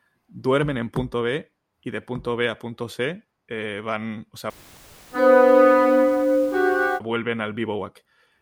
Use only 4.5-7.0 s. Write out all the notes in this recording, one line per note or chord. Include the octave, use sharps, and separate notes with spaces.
B3 D4 C5
F#4 G4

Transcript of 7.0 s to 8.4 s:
vuelven al bivouac.